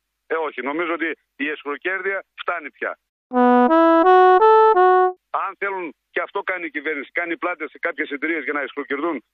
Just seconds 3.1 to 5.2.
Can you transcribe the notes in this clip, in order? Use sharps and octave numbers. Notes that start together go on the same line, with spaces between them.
B3
E4
F#4
A4
F#4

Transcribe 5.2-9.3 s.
Αν θέλουν, και αυτό κάνει η κυβέρνηση, κάνει πλάτες σε κάποιες εταιρείες για να εσχροκερδούν